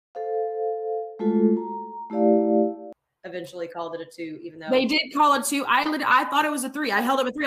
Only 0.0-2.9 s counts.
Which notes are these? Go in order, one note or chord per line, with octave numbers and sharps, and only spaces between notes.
A4 C5 F5
G#3 A3 F4 F#4 A4
A#5
A3 E4 G4 D5 F5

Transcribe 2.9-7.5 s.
eventually called it a two, even though They did call it two. I I thought it was a three. I held it a three.